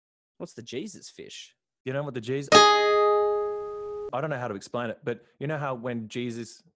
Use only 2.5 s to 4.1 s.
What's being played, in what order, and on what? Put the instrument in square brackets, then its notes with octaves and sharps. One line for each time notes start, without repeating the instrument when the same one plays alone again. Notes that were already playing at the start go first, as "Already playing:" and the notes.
[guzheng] G#4 D#5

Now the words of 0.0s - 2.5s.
What's the Jesus fish? You know what the Jesus?